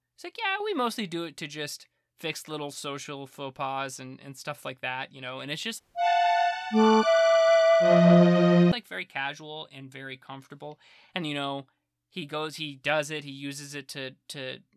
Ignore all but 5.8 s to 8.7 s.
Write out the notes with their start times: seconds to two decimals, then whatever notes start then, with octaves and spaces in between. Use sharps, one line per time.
5.97 F5 F#5 A5
6.72 A3 D6 F#6
7.05 E5
7.80 F3 D#5